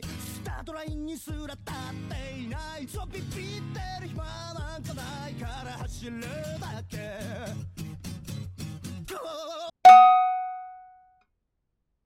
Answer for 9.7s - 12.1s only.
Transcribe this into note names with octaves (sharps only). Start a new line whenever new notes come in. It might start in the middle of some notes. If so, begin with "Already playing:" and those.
F#5 D#6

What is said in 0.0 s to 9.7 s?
スタートラインにすら立っていない。そうビビってる暇なんかないから走るだけ。答